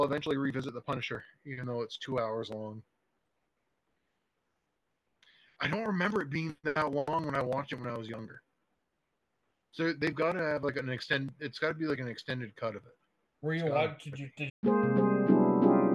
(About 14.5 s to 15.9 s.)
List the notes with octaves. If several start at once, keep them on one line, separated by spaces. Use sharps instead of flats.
G#3 A#3 G#4 C5
C3
G3 G#4 C5
F#3 G3 B3 D4 E4 G#4
G3 C#4 D#4 F4 G4 G#4